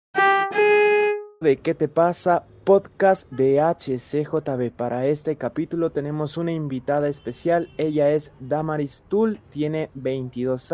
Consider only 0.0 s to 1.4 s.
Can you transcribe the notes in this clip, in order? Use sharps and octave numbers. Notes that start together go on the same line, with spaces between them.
G4
G#4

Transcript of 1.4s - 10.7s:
de ¿Qué te pasa? Podcast de HCJB. Para este capítulo tenemos una invitada especial. Ella es Damaris Tull, tiene 22